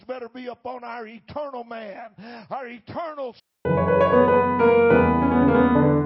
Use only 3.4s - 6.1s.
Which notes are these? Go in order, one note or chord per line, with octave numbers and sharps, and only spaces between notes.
F#2 C#3 E3 B4
C#5
B4
C#5
B3 B4
B3 B4
A#3 A#4
E2 C#3 E3 G3 B3 B4
C#4
B3
C#3 C#4
A#3
B3
D3 D4